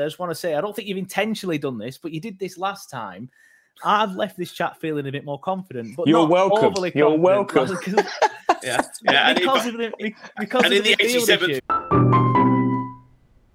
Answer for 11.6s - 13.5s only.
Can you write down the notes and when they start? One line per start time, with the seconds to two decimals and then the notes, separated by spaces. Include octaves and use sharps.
11.70 E6
11.91 E2 B2 G3 D4 D6
12.13 C6
12.35 B2 G3 C4 E4 B5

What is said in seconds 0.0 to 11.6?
I just want to say I don't think you've intentionally done this, but you did this last time. I've left this chat feeling a bit more confident. But you're welcome. You're welcome. yeah, yeah. because and, of the, because and in the, the 87th